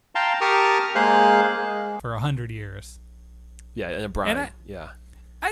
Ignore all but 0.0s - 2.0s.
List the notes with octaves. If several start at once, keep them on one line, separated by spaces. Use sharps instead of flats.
F5 G5 A5 A#5 C6
G4 A#4 A5 C#6 D#6 F6
G#3 A#3 G#4 C5 F5 F#6
G#3